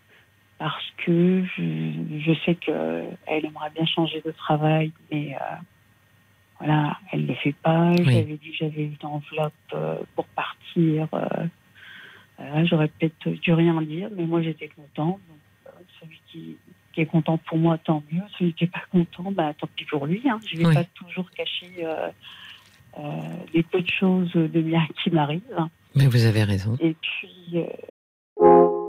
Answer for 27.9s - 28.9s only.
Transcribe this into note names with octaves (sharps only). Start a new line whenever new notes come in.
F3 C4 F4 G#4